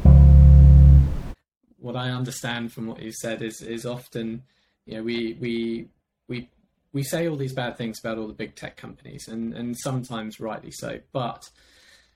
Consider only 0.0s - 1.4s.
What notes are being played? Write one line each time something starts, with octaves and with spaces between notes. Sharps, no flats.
C#2 F3